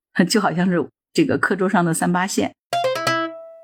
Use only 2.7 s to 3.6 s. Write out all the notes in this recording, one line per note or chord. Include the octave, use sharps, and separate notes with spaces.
F5
C5
E4
E4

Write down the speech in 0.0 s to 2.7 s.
就好像是这个课桌上的三八线。